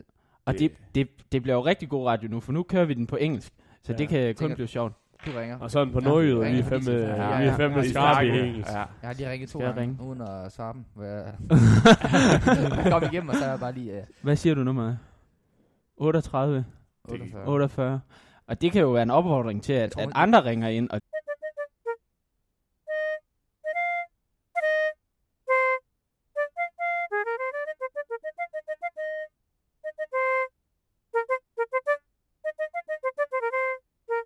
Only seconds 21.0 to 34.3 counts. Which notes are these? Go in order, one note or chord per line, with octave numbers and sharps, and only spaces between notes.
D#5
D5
D#5
D5
A#4
D#5
D#5
F5
F5
D#5
C5
D5
F5
F5
G#4
A#4
C5
D5
D#5
C5
D5
A#4
D#5
F5
D#5
D#5
F5
D#5
D#5
D#5
C5
A#4
C5
A#4
C5
D5
D#5
D#5
F5
D#5
C5
D5
C5
A#4
C5
A#4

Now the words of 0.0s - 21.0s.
Og det, det, det bliver jo rigtig god radio nu, for nu kører vi den på engelsk. Så Ja. det kan kun blive sjovt. Du ringer. Og sådan på Ja, nordjyder, vi ringer er telefon. vi Ja, ja. fandme Ja, skarpe i engelsk. Ja. Jeg har lige ringet to gange, ringe? uden at svare dem. Jeg kom igennem, og så er jeg bare lige uh, Hvad siger du nummeret? 38, 48. 48. Og det kan jo være en opfordring til, at, tror, at andre ringer ind og